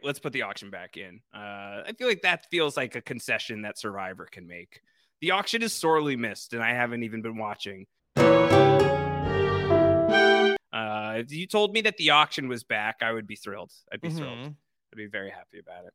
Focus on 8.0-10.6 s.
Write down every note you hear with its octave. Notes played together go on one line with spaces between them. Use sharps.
D2 A#2 E3 B4 C#5
G#2 C#3 D4 E4 G4
F2 D3 C#4 G#4
G1 F#2 D3 G4 A#4
E4
A3 G4 F#5 G5